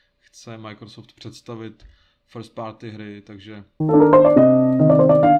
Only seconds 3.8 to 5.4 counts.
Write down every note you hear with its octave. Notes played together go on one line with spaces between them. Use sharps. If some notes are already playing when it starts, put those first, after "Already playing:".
Already playing: D#3
D4 A4
A#4
C5
D5
C3 D#5
D#3 D#5
D5
C5
D5
D4 F5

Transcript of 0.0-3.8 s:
chce Microsoft představit first party hry, takže,